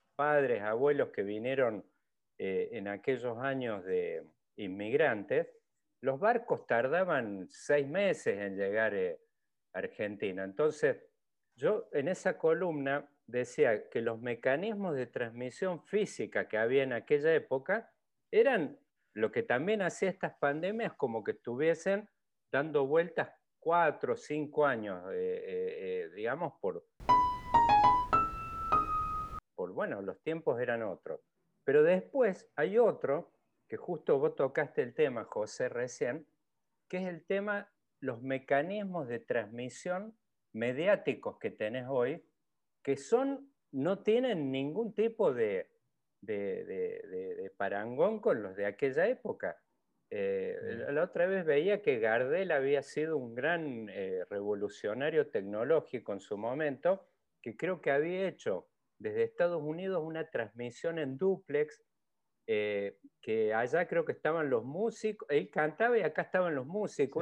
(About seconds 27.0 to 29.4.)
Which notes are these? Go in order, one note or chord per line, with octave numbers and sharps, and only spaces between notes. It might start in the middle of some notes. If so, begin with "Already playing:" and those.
B5
A#5
G#5
B5
E6
D#6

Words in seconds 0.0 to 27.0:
padres, abuelos que vinieron eh, en aquellos años de inmigrantes, los barcos tardaban seis meses en llegar eh, a Argentina. Entonces, yo en esa columna decía que los mecanismos de transmisión física que había en aquella época eran lo que también hacía estas pandemias como que estuviesen dando vueltas cuatro cinco años, eh, eh, digamos, por,